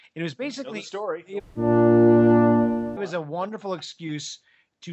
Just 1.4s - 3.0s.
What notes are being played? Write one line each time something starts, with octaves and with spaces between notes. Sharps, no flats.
A#2 D4